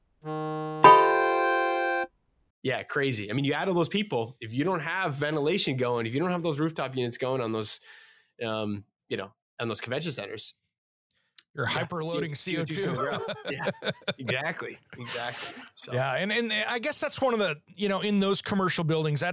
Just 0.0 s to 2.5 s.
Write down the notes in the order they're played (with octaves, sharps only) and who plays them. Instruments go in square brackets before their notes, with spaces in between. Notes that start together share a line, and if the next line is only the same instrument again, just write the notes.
[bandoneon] D#3
[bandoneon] F4 C5 G5 [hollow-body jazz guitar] G4 A4 D#5 [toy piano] B5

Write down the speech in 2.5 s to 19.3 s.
yeah, crazy. I mean, you add all those people. If you don't have ventilation going, if you don't have those rooftop units going on those, um, you know, on those convention centers, you're yeah, hyperloading CO2. yeah, exactly. Exactly. So. Yeah. And, and I guess that's one of the, you know, in those commercial buildings, that